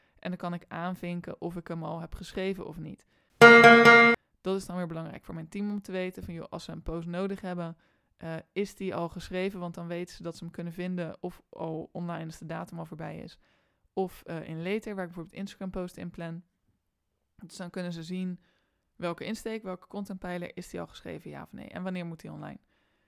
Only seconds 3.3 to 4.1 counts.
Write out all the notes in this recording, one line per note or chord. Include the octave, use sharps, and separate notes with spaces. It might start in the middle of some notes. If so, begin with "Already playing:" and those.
A#3
A#3
A#3